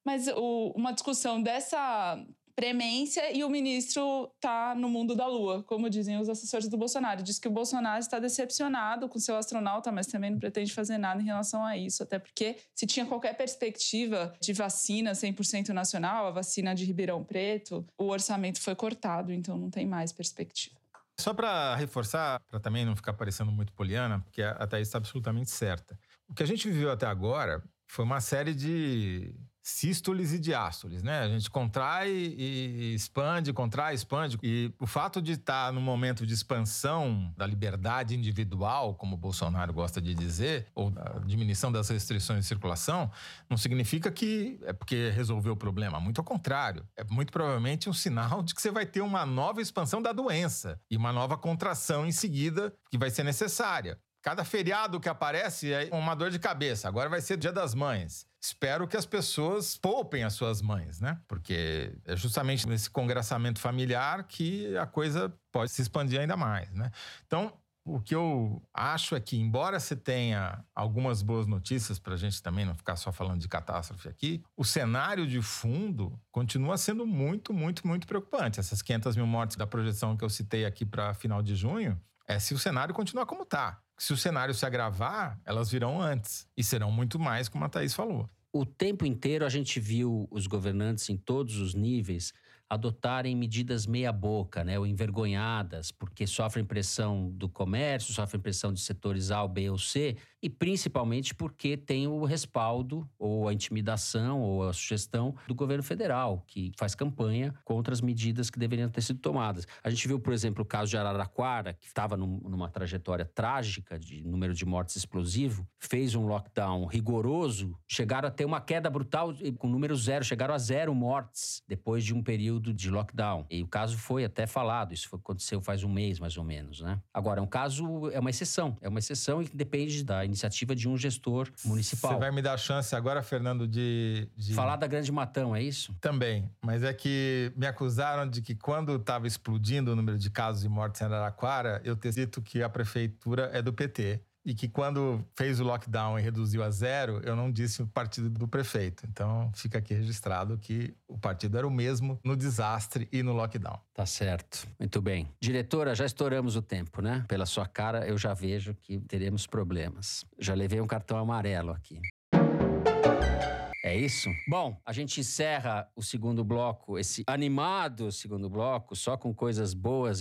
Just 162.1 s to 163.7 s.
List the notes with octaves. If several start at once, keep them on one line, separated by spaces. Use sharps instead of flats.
D#3 E3 F#3 A#3 C#4 D4
D#2 C3 F#3
A4 F5 A5
A#2 D4 G#4 C#5 D5 F#5
C2 G6 B6
F5 F#5 G6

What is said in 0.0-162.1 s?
Mas o, uma discussão dessa premência e o ministro está no mundo da lua, como dizem os assessores do Bolsonaro. Diz que o Bolsonaro está decepcionado com seu astronauta, mas também não pretende fazer nada em relação a isso, até porque se tinha qualquer perspectiva de vacina 100% nacional, a vacina de Ribeirão Preto, o orçamento foi cortado, então não tem mais perspectiva. Só para reforçar, para também não ficar parecendo muito poliana, porque a Thaís está absolutamente certa. O que a gente viveu até agora foi uma série de sístoles e diástoles, né? A gente contrai e expande, contrai, expande. E o fato de estar no momento de expansão da liberdade individual, como o Bolsonaro gosta de dizer, ou da diminuição das restrições de circulação, não significa que é porque resolveu o problema. Muito ao contrário. É muito provavelmente um sinal de que você vai ter uma nova expansão da doença e uma nova contração em seguida que vai ser necessária. Cada feriado que aparece é uma dor de cabeça. Agora vai ser Dia das Mães. Espero que as pessoas poupem as suas mães, né? Porque é justamente nesse congressamento familiar que a coisa pode se expandir ainda mais, né? Então, o que eu acho é que, embora você tenha algumas boas notícias para a gente também não ficar só falando de catástrofe aqui, o cenário de fundo continua sendo muito, muito, muito preocupante. Essas 500 mil mortes da projeção que eu citei aqui para final de junho é se o cenário continuar como está se o cenário se agravar, elas virão antes. E serão muito mais, como a Thaís falou. O tempo inteiro a gente viu os governantes em todos os níveis adotarem medidas meia-boca, né, ou envergonhadas, porque sofrem pressão do comércio, sofrem pressão de setores A, B ou C, e principalmente porque tem o respaldo, ou a intimidação, ou a sugestão do governo federal, que faz campanha contra as medidas que deveriam ter sido tomadas. A gente viu, por exemplo, o caso de Araraquara, que estava num, numa trajetória trágica de número de mortes explosivo, fez um lockdown rigoroso, chegaram a ter uma queda brutal com número zero, chegaram a zero mortes depois de um período período de lockdown. E o caso foi até falado, isso aconteceu faz um mês mais ou menos, né? Agora, é um caso, é uma exceção. É uma exceção e depende da iniciativa de um gestor municipal. Você vai me dar chance agora, Fernando, de. de... Falar da Grande Matão, é isso? Também. Mas é que me acusaram de que quando estava explodindo o número de casos de mortes em Araraquara, eu ter dito que a prefeitura é do PT e que quando fez o lockdown e reduziu a zero, eu não disse o partido do prefeito. Então fica aqui registrado que o partido era o mesmo no desastre e no lockdown. Tá certo. Muito bem. Diretora, já estouramos o tempo, né? Pela sua cara, eu já vejo que teremos problemas. Já levei um cartão amarelo aqui.